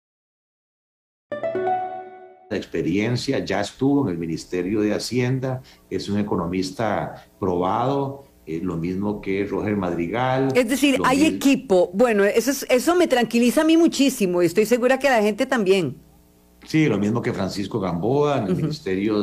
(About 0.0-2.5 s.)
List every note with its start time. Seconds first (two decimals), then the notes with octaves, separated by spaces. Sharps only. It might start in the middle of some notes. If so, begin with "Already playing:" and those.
1.32 D5
1.43 E5
1.55 F#4
1.67 F#5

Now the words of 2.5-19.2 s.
de experiencia, ya estuvo en el Ministerio de Hacienda, es un economista probado, eh, lo mismo que Roger Madrigal. Es decir, hay equipo. Bueno, eso, eso me tranquiliza a mí muchísimo y estoy segura que a la gente también. Sí, lo mismo que Francisco Gamboa en el Ministerio